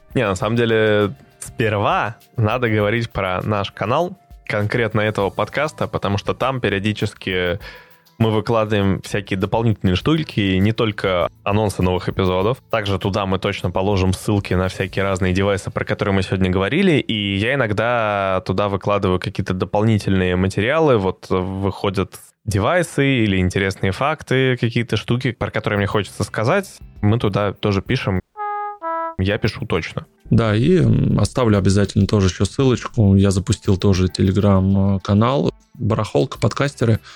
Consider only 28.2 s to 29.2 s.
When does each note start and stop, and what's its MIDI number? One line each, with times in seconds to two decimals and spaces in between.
28.38 28.73 68
28.83 29.09 64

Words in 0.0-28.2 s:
Не, на самом деле, сперва надо говорить про наш канал, конкретно этого подкаста, потому что там периодически мы выкладываем всякие дополнительные штуки, не только анонсы новых эпизодов. Также туда мы точно положим ссылки на всякие разные девайсы, про которые мы сегодня говорили. И я иногда туда выкладываю какие-то дополнительные материалы. Вот выходят девайсы или интересные факты, какие-то штуки, про которые мне хочется сказать, мы туда тоже пишем,